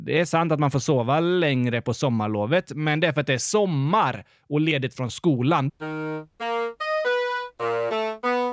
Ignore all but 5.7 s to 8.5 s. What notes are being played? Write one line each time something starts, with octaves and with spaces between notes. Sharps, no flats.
D#3
A#3
D#5
B4
A#2
A3
B3